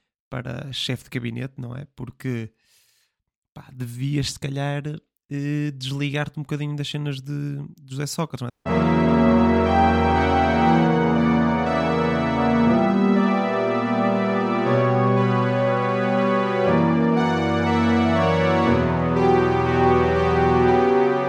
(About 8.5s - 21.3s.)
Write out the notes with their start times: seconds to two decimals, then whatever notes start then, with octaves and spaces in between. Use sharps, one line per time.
8.65 E2 C#3 F#3 A#3 E5
9.66 G5
10.15 F#5
10.65 E2 C#3 E3 A#3 F#5
11.15 D5
11.66 E5
12.66 A#2 G3 B3
13.15 D5
14.65 B2 G3 B3 C#5
15.16 B4
16.16 C#5
16.65 F#2 E3 A#3 D5
17.16 F#5
17.66 E5
18.15 C#5
18.66 E2 B2 F#3 B3
19.16 G4
19.65 F#4
20.15 G4
20.65 C#3 F#3 B3 G4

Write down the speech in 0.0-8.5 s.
para chefe de gabinete, não é? Porque pá, devias, se calhar, eh, desligar-te um bocadinho das cenas de, de José Sócrates, é?